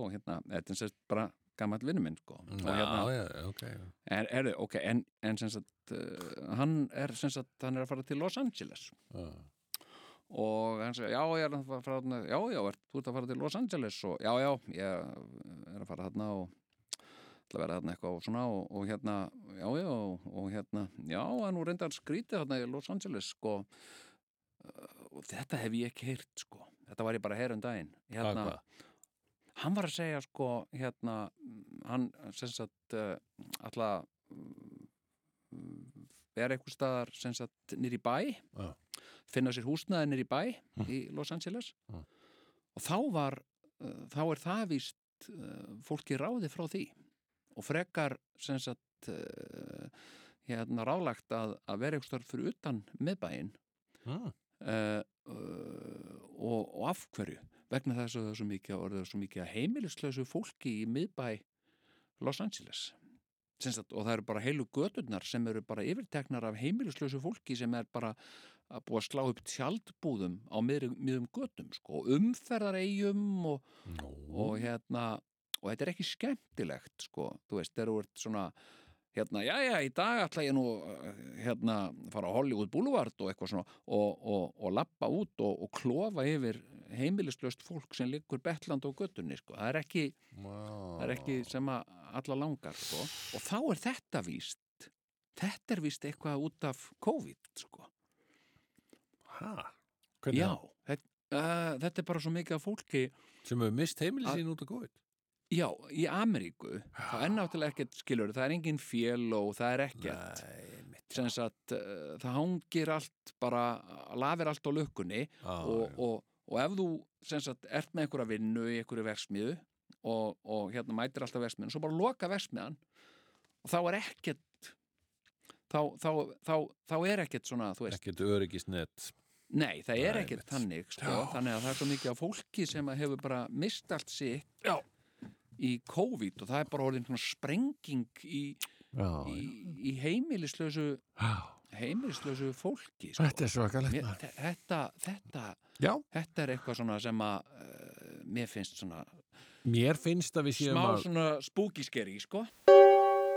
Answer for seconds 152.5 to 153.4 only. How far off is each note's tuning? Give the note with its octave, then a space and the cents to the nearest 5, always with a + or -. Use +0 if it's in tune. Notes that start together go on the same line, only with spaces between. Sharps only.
G4 +0 C#5 +20 G5 +0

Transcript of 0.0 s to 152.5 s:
Og hérna þetta er sérst bara gammal vinnu minn sko. Og hérna já, já, ok. Er, er, okay, en, en sem sagt uh, hann er sem sagt hann er að fara til Los Angeles. Já. og hann segir, já, ég er að fara þarna, já, já, er, þú ert að fara til Los Angeles. Og já, já, ég er að fara þarna og að vera þarna eitthvað og svona. Og, og hérna, já, já, og, og hérna, já, en nú reyndar skrítið þarna í Los Angeles, sko. uh, og þetta hef ég ekki heyrt, sko, þetta var ég bara að heyra um daginn, hérna, hann var að segja, sko, hérna, hann, sem sagt, uh, alltaf er eitthvað staðar sem sagt nýri bæ Já. finna sér húsnaði nýri bæ í Los Angeles. Já. og þá var uh, þá er það víst uh, fólki ráði frá því. Og frekar sem sagt hérna ráðlagt að, að vera eitthvað starf fyrir utan miðbæinn. Mm. Uh, og, og af hverju? Vegna þess að það er svo mikið, er svo mikið heimilislausu fólki í miðbæ Los Angeles. Sagt, og það eru bara heilu göturnar sem eru bara yfirteknar af heimilislausu fólki sem er bara að búa að slá upp tjaldbúðum á miðrum götum sko, umferðaregjum og, Nú, og hérna og þetta er ekki skemmtilegt sko, þú veist, þegar þú ert svona hérna, já, já, í dag ætla ég nú hérna, fara á Hollywood Boulevard og eitthvað svona og, og, og lappa út og, og klofa yfir heimilislöst fólk sem liggur betland á göttunni, sko, það er ekki það er ekki sem að alla langar, sko, og þá er þetta víst, þetta er víst eitthvað út af COVID, sko. Hæ? Hvernig já, þetta, uh, þetta er bara svo mikið af fólki Sem hefur mist heimili sín út af COVID Já, í Ameríku, það er náttúrulega ekkert, skilur, það er engin fél og það er ekkert, Nei, sem sagt, uh, það hangir allt bara, lafir allt á lukkunni Já, og, já. og, og ef þú, sem sagt, ert með einhverja vinnu í einhverju versmiðu og, og hérna mætir alltaf versmiðan, svo bara loka versmiðan og þá er ekkert, þá, þá, þá, þá er ekkert svona, þú veist, Ekkert öryggisnett Nei, það er Nei, ekkert mitt. þannig sko, þannig að það er svo mikið af fólki sem að hefur bara mist allt sitt Já. Í COVID og það er bara orðin sprenging í, Já, í, í heimilislausu já. heimilislausu fólki sko. Þetta er svakalegt þetta, þetta, þetta er eitthvað svona sem að uh, mér finnst svona mér finnst að við séum smá að svona spookiskeri sko.